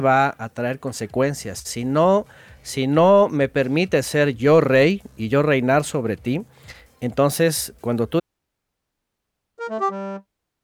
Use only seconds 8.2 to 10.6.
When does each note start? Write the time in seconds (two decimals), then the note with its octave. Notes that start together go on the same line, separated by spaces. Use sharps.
9.59 A#4
9.70 A3
9.80 G4
9.90 G3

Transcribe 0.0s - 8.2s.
va a traer consecuencias. Si no si no me permite ser yo rey y yo reinar sobre ti, entonces cuando tú